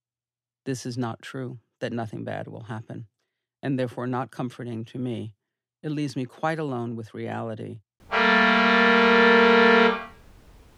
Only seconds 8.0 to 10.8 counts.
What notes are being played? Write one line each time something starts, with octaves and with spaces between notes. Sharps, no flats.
G3 A3 A#3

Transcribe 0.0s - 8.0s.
This is not true that nothing bad will happen, and therefore not comforting to me. It leaves me quite alone with reality,